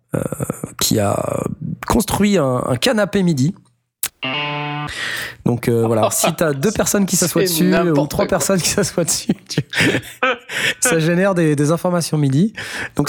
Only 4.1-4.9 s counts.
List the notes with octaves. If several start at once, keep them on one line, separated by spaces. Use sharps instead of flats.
C3
D3